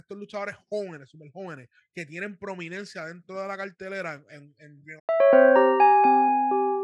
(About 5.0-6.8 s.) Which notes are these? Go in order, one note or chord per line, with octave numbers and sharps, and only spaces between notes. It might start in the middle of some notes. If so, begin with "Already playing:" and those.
E5
C#5
C4 C5
G4 A#5
G4 G#5
C4 G#5
C4
G4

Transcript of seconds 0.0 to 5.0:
estos luchadores jóvenes, super jóvenes, que tienen prominencia dentro de la cartelera en, en Ring